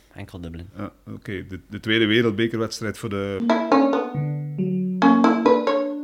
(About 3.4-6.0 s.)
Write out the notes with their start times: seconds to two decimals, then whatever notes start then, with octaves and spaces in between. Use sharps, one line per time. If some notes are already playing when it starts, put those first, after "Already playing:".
Already playing: A#3
3.50 E4
3.71 C#4 D4
3.93 B3
4.15 D3
4.58 F#3
5.02 A#3 C#4
5.24 E4
5.45 D4 B4
5.67 C#5